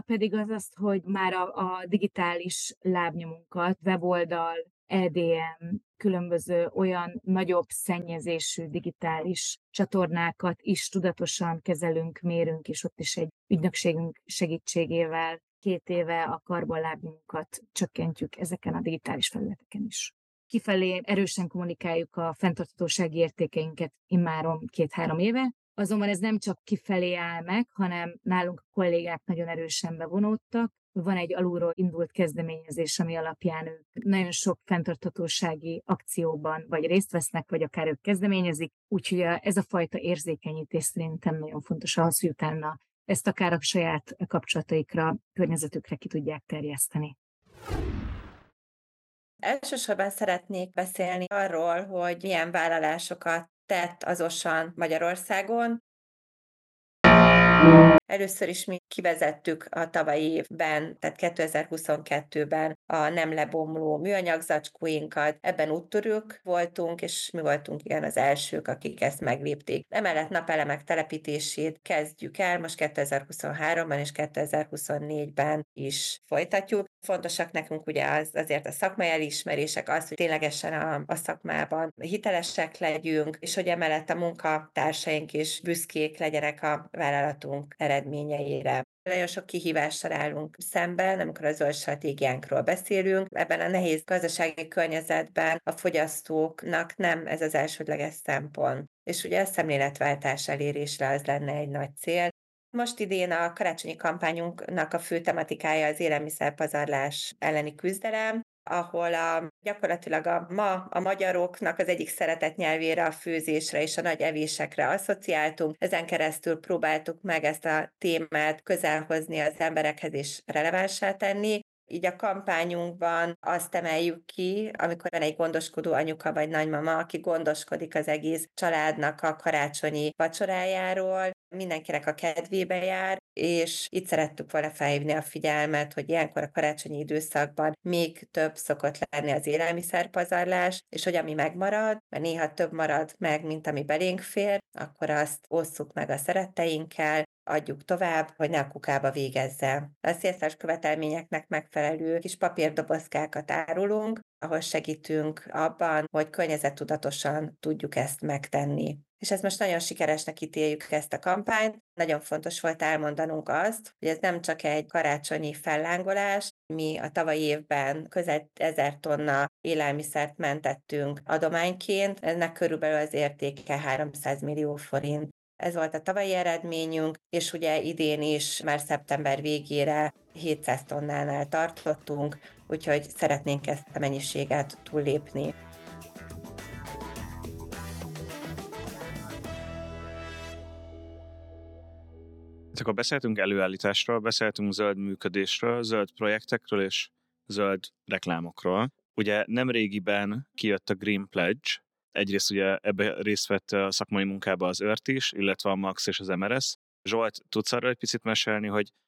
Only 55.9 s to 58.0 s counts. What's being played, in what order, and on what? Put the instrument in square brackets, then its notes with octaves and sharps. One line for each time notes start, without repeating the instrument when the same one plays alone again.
[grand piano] A#1
[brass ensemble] E3 G3 D#4